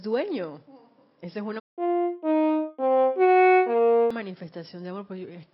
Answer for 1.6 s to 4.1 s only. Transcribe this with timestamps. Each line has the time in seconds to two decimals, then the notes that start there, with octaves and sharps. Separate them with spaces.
1.78 F4
2.24 D#4
2.79 C4
3.17 F#4
3.67 A#3